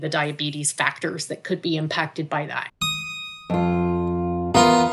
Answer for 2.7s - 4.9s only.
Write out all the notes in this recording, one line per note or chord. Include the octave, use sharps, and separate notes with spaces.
D#6
F2 F4
E2 B3 F4 A#4 F5 A#5